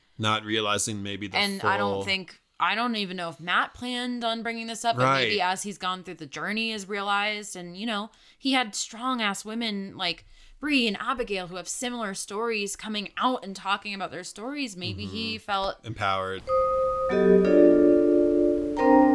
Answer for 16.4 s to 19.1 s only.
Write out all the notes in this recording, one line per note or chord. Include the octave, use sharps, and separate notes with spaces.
C5 D#6
F#3 B3 F#4 G4 A4 D#5
D4 F4 G#4 A4 C#5 D5
C4 D4 A#4 C5 G5 A#5